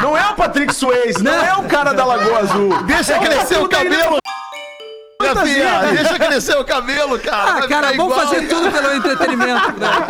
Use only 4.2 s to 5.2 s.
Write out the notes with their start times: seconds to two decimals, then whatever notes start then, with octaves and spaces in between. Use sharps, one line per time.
4.25 G5 A#5 C6 D6 D#6 G#6
4.52 D5 C#7 D7 F#7
4.80 A4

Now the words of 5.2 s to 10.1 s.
Rafinha. Deixa crescer o cabelo, cara. Ah, cara, vamos fazer tudo pelo entretenimento, né?